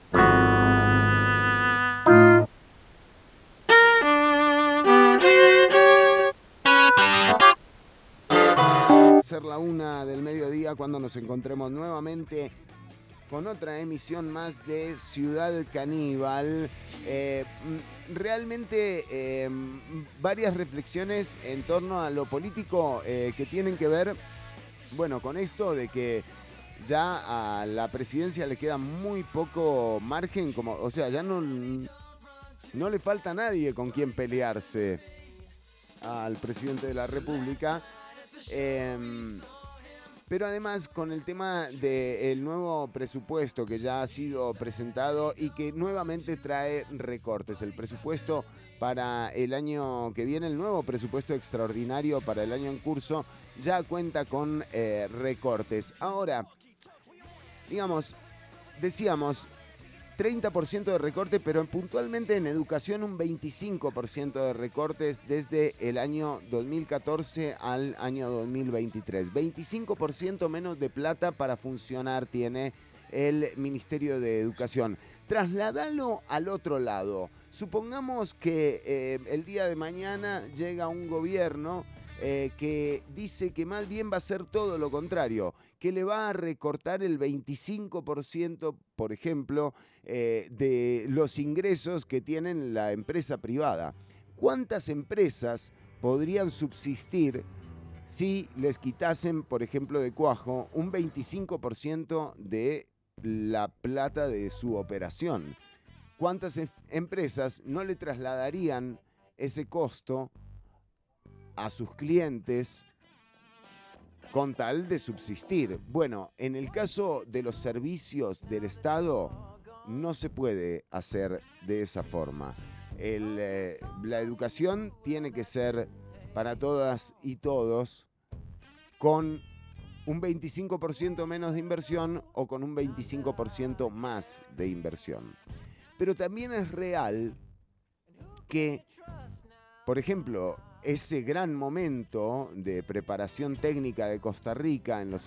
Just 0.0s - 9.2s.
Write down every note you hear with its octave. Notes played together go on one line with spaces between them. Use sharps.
G#1 F2 B3 F#4
A2 D#4 F4
A#4
D4
B3 G4
F#4 C5
G4 C#5
C#4 B4
G3 D4
D#6
A3 B3
F4 G4 C#5
G2 F3 F4 A4
D#2 A2 C#3 B4 F#5 C#6
D4 G4 D#5 F#5 G5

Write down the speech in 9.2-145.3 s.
ser la una del mediodía cuando nos encontremos nuevamente con otra emisión más de Ciudad Caníbal. Eh, mm, realmente eh, varias reflexiones en torno a lo político eh, que tienen que ver, bueno, con esto de que ya a la presidencia le queda muy poco margen, como, o sea, ya no, no le falta a nadie con quien pelearse al presidente de la República. Pero además con el tema del nuevo presupuesto que ya ha sido presentado y que nuevamente trae recortes. El presupuesto para el año que viene, el nuevo presupuesto extraordinario para el año en curso, ya cuenta con eh, recortes. Ahora, digamos, decíamos 30% de recorte, pero puntualmente en educación un 25% de recortes desde el año 2014 al año 2023. 25% menos de plata para funcionar tiene el Ministerio de Educación. Trasladalo al otro lado. Supongamos que eh, el día de mañana llega un gobierno eh, que dice que más bien va a ser todo lo contrario, que le va a recortar el 25%, por ejemplo, eh, de los ingresos que tienen la empresa privada. ¿Cuántas empresas podrían subsistir si les quitasen, por ejemplo, de cuajo, un 25% de la plata de su operación? ¿Cuántas em- empresas no le trasladarían ese costo a sus clientes con tal de subsistir. Bueno, en el caso de los servicios del Estado no se puede hacer de esa forma. Eh, la educación tiene que ser para todas y todos con un 25% menos de inversión o con un 25% más de inversión. pero también es real que, por ejemplo, ese gran momento de preparación técnica de Costa Rica en los